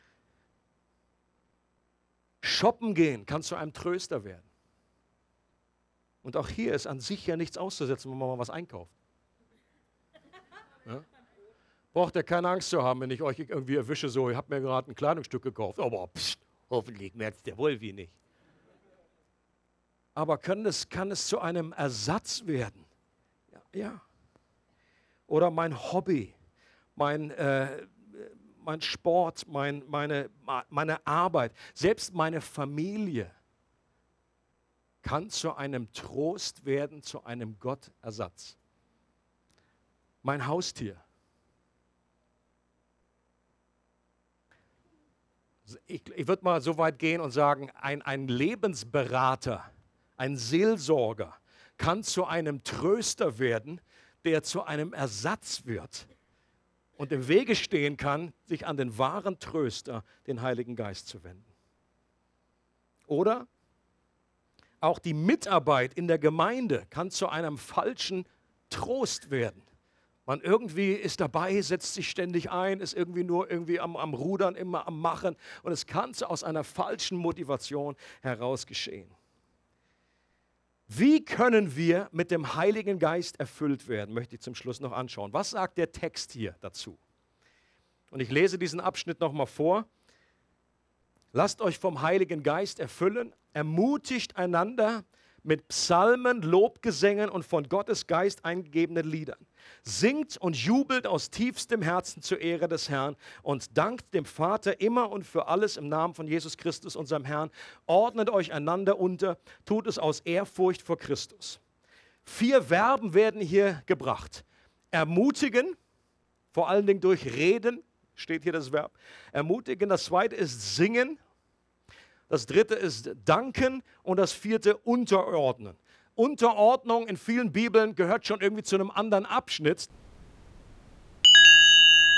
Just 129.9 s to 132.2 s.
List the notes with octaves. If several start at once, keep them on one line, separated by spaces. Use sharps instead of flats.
F#7
G#6
F7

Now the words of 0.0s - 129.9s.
Shoppen gehen kann zu einem Tröster werden. Und auch hier ist an sich ja nichts auszusetzen, wenn man mal was einkauft. Ja? Braucht ihr keine Angst zu haben, wenn ich euch irgendwie erwische, so, ihr habt mir gerade ein Kleidungsstück gekauft, aber pst, Hoffentlich merkt der Wolfi nicht. Aber kann es, kann es zu einem Ersatz werden? Ja. ja. Oder mein Hobby, mein, äh, mein Sport, mein, meine, meine Arbeit, selbst meine Familie kann zu einem Trost werden, zu einem Gottersatz. Mein Haustier, ich, ich würde mal so weit gehen und sagen, ein, ein Lebensberater, ein Seelsorger kann zu einem Tröster werden, der zu einem Ersatz wird und im Wege stehen kann, sich an den wahren Tröster, den Heiligen Geist zu wenden. Oder auch die Mitarbeit in der Gemeinde kann zu einem falschen Trost werden. Man irgendwie ist dabei, setzt sich ständig ein, ist irgendwie nur irgendwie am, am Rudern, immer am Machen. Und es kann aus einer falschen Motivation heraus geschehen. Wie können wir mit dem Heiligen Geist erfüllt werden, möchte ich zum Schluss noch anschauen. Was sagt der Text hier dazu? Und ich lese diesen Abschnitt nochmal vor. Lasst euch vom Heiligen Geist erfüllen, ermutigt einander mit Psalmen, Lobgesängen und von Gottes Geist eingegebenen Liedern. Singt und jubelt aus tiefstem Herzen zur Ehre des Herrn und dankt dem Vater immer und für alles im Namen von Jesus Christus, unserem Herrn. Ordnet euch einander unter, tut es aus Ehrfurcht vor Christus. Vier Verben werden hier gebracht. Ermutigen, vor allen Dingen durch Reden, steht hier das Verb. Ermutigen, das zweite ist singen, das dritte ist danken und das vierte unterordnen. Unterordnung in vielen Bibeln gehört schon irgendwie zu einem anderen Abschnitt.